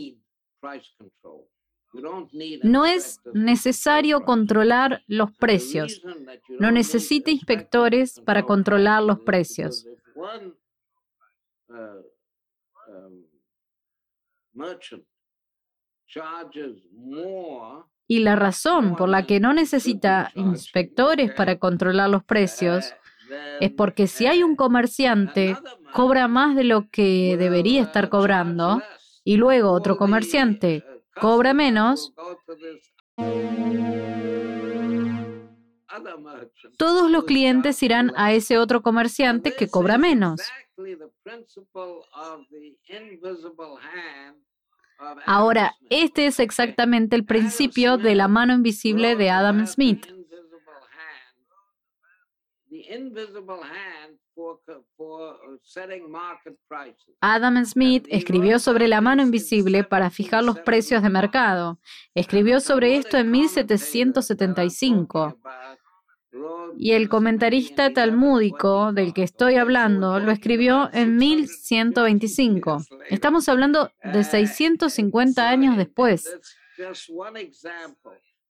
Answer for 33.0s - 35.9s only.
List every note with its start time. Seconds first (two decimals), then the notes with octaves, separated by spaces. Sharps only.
33.18 A2 A#3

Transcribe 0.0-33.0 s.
No es necesario controlar los precios. No necesita inspectores para controlar los precios. Y la razón por la que no necesita inspectores para controlar los precios es porque si hay un comerciante cobra más de lo que debería estar cobrando y luego otro comerciante cobra menos,